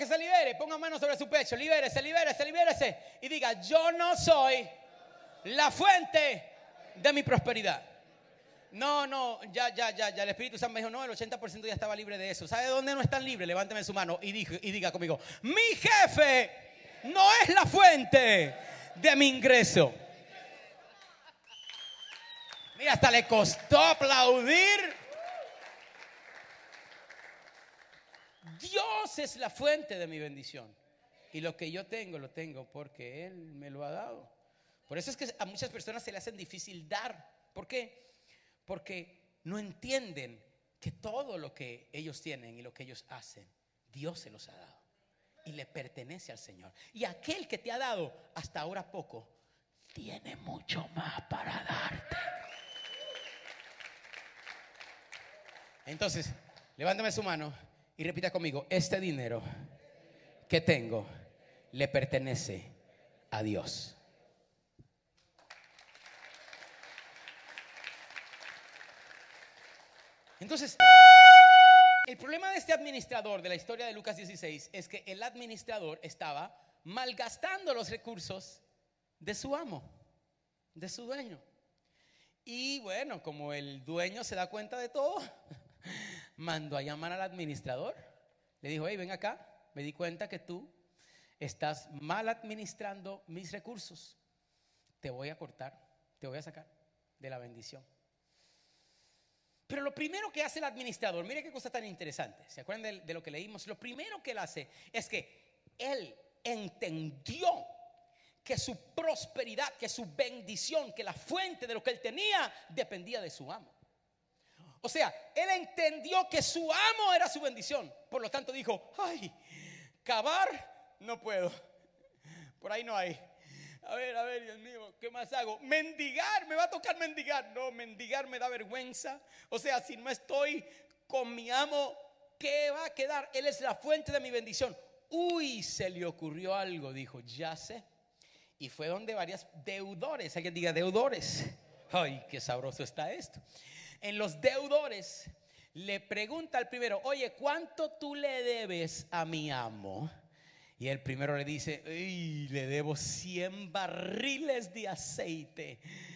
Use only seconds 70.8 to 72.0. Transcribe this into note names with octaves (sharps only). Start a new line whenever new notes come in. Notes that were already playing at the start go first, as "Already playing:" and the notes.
Already playing: F#5
F#5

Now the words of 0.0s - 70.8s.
que se libere, ponga mano sobre su pecho, libérese, libérese, libérese y diga, yo no soy la fuente de mi prosperidad. No, no, ya, ya, ya, ya. El Espíritu Santo me dijo, no, el 80% ya estaba libre de eso. ¿Sabe dónde no están libres? Levánteme su mano y, y diga conmigo, mi jefe no es la fuente de mi ingreso. Mira, hasta le costó aplaudir. Dios es la fuente de mi bendición. Y lo que yo tengo, lo tengo porque Él me lo ha dado. Por eso es que a muchas personas se le hacen difícil dar. ¿Por qué? Porque no entienden que todo lo que ellos tienen y lo que ellos hacen, Dios se los ha dado y le pertenece al Señor. Y aquel que te ha dado hasta ahora poco, tiene mucho más para darte. Entonces, levántame su mano y repita conmigo, este dinero que tengo le pertenece a Dios. Entonces,